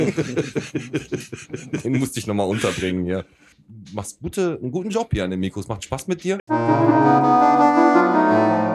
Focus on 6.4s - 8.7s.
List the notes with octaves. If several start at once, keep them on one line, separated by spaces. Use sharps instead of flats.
A#2 D#4
C#3 D#4
E4
C#3 D4
D#4
B3
B3
D4
D4
B3 E4
F#3 F4
A3 D#4
A2
F3